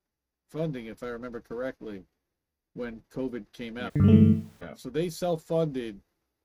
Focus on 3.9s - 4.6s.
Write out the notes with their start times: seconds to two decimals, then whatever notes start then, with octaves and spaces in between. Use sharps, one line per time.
3.96 D3
4.00 G2
4.04 G#3
4.08 A3
4.12 E3